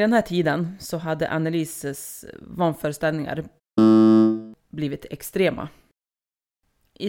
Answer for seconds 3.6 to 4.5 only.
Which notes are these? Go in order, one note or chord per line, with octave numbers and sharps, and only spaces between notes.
A2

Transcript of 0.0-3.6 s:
den här tiden så hade Annelises vanföreställningar